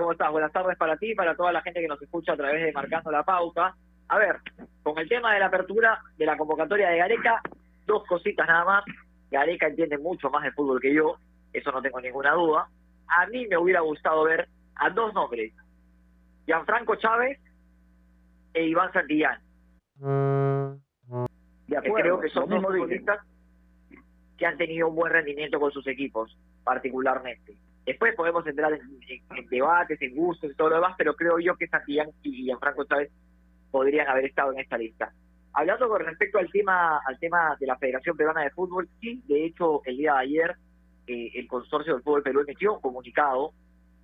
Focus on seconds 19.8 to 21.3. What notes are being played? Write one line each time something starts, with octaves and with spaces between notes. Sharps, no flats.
C#3
B2